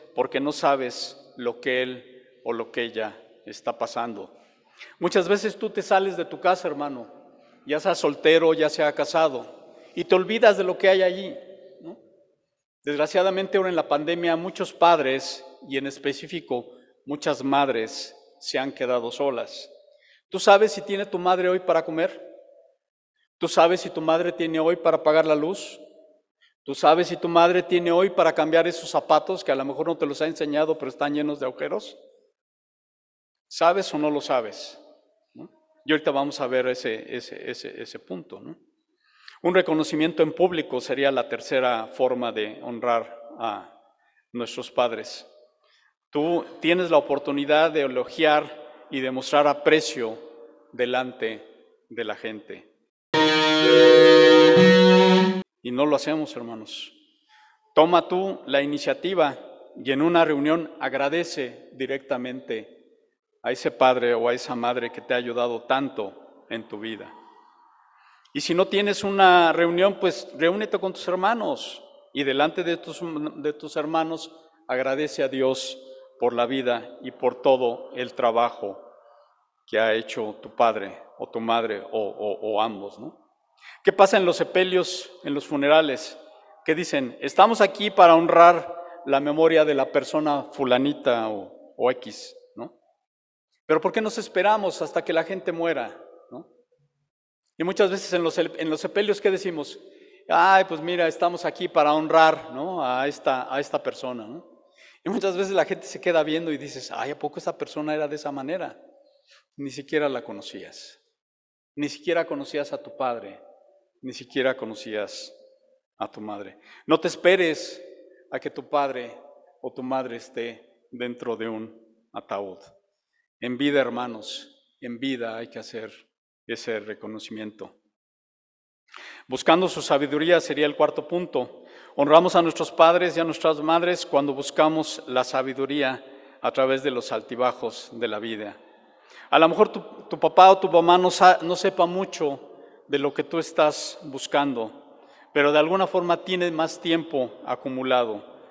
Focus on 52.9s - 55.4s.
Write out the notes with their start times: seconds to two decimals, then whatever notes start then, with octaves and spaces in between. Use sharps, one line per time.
53.14 D#4 A#4
53.62 F#4 B4
54.57 F#3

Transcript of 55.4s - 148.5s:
Y no lo hacemos, hermanos. Toma tú la iniciativa y en una reunión agradece directamente a ese padre o a esa madre que te ha ayudado tanto en tu vida. Y si no tienes una reunión, pues reúnete con tus hermanos y delante de tus, de tus hermanos agradece a Dios por la vida y por todo el trabajo que ha hecho tu padre o tu madre o, ambos. ¿no? ¿Qué pasa en los sepelios, en los funerales? Que dicen, estamos aquí para honrar la memoria de la persona fulanita o, o X, ¿no? Pero ¿por qué nos esperamos hasta que la gente muera? Y muchas veces en los, en los sepelios, ¿qué decimos? Ay, pues mira, estamos aquí para honrar ¿no? a, esta, a esta persona. Y muchas veces la gente se queda viendo y dices, ay, ¿a poco esta persona era de esa manera? Ni siquiera la conocías. Ni siquiera conocías a tu padre. Ni siquiera conocías a tu madre. No te esperes a que tu padre o tu madre esté dentro de un ataúd. En vida, hermanos, en vida hay que hacer ese reconocimiento. Buscando su sabiduría sería el cuarto punto. Honramos a nuestros padres y a nuestras madres cuando buscamos la sabiduría a través de los altibajos de la vida. A lo mejor tu, papá o tu mamá no, no sepa mucho de lo que tú estás buscando, pero de alguna forma tiene más tiempo acumulado